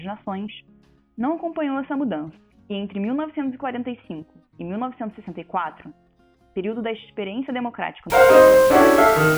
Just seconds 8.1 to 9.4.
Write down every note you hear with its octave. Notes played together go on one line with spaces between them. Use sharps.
A#4 C5 F5 F#5
G3 C4 D#4 C5
C5
C#4 D4 E4 F#4 G4 A4
G4 A4 E5 F5
D#3